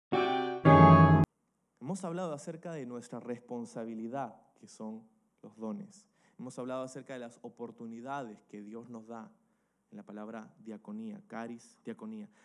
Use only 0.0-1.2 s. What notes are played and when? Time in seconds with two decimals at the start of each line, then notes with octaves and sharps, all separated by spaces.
0.13 C3 F#4 D5 G5
0.65 F#2 D#3 E3 A3 C#4 G4 G#4 C#5